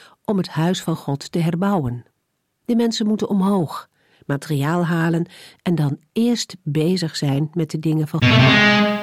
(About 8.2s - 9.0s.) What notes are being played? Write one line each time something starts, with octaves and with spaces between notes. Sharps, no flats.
B2
A3
C3
G#3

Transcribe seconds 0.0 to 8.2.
om het huis van God te herbouwen. De mensen moeten omhoog, materiaal halen en dan eerst bezig zijn met de dingen van